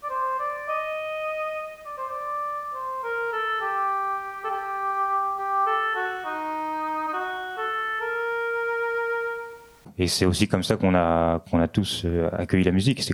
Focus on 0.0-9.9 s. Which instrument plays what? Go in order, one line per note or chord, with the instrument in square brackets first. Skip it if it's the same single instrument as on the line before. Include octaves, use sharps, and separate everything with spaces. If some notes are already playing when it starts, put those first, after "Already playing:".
[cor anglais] D5
C5
D5
D#5
D5
C5
D5
C5
A#4
A4
G4
A4
G4
G4
A4
F#4
D#4
D#4
F#4
A4
A#4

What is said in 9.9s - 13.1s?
Et c'est aussi comme ça qu'on a qu'on a tous euh, accueilli la musique, c'est